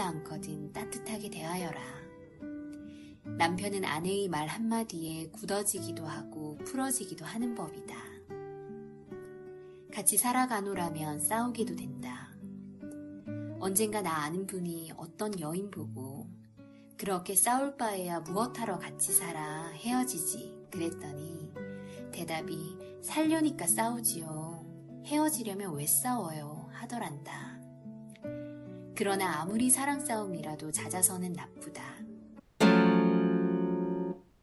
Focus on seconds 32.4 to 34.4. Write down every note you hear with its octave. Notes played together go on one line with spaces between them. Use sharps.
F3 F#3 A3 C#4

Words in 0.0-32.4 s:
않거든 따뜻하게 대하여라. 남편은 아내의 말 한마디에 굳어지기도 하고 풀어지기도 하는 법이다. 같이 살아가노라면 싸우게도 된다. 언젠가 나 아는 분이 어떤 여인 보고 그렇게 싸울 바에야 무엇하러 같이 살아 헤어지지 그랬더니 대답이 살려니까 싸우지요. 헤어지려면 왜 싸워요 하더란다. 그러나 아무리 사랑 싸움이라도 잦아서는 나쁘다.